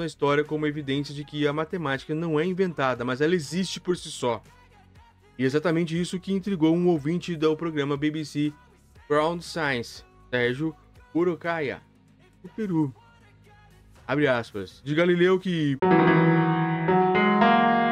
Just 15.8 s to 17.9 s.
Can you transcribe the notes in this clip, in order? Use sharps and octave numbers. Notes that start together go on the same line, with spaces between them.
F#3
E3
D#3
E3
F#3
G#3
A#3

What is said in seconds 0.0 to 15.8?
na história como evidência de que a matemática não é inventada, mas ela existe por si só. E exatamente isso que intrigou um ouvinte do programa BBC Ground Science, Sérgio Urokaya, do Peru. Abre aspas. De Galileu que